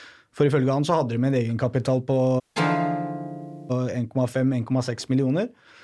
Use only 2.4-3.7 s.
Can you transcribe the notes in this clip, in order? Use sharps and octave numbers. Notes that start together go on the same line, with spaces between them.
D3 E3 F3 D#4 F4 G#4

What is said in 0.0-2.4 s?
For ifølge han så hadde de en egenkapital på